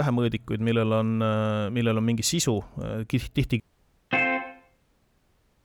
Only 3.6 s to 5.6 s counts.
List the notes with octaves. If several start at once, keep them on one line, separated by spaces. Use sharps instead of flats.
C4 F4 A4 C5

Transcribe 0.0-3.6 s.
vähe mõõdikuid, millel on, millel on mingi sisu. tihti